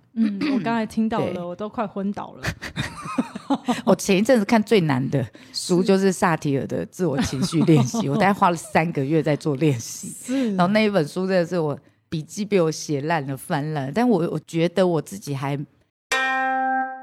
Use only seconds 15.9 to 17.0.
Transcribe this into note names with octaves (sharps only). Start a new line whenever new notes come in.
C4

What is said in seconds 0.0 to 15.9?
嗯，我刚才听到了，我都快昏倒了。我前一阵子看最难的书就是萨提尔的自我情绪练习，我大概花了三个月在做练习。然后那一本书真的是我。笔记被我写烂了，翻烂。但我我觉得我自己还